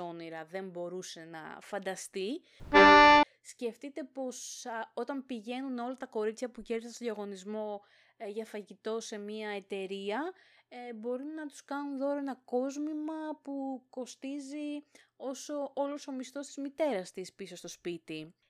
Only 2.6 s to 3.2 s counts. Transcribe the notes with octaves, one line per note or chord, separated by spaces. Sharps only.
G3 D4